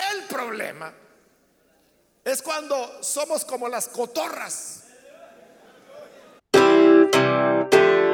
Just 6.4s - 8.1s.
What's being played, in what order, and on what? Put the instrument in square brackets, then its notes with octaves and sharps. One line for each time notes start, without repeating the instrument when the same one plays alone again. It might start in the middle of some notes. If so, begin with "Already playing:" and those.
[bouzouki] E3 G3 C4 E4 [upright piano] G4
[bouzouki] C3 E3 G3
[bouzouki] D3 F3 A3 [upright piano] G4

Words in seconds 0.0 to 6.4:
El problema es cuando somos como las cotorras.